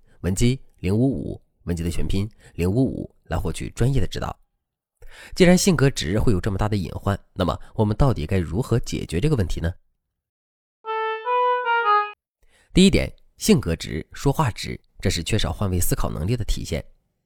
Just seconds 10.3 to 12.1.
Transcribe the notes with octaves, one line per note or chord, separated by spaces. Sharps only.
A4
B4
A#4
G#4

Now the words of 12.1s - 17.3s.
第一点，性格直，说话直，这是缺少换位思考能力的体现。